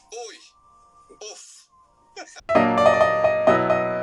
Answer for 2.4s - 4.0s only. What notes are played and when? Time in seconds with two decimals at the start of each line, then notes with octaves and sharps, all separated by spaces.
2.49 E5
2.55 A#2 F#3 A#3 D4 D#5
2.78 D5
2.86 D#5
2.94 D5
3.01 D#5
3.24 D#5
3.47 B2 F#3 B3 E4 D#5
3.70 D#5